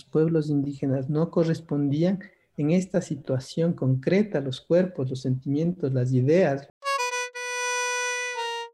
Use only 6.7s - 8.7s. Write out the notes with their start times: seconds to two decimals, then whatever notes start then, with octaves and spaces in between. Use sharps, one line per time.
6.85 C#5
6.98 B4
7.11 B4
7.36 B4
8.36 A#4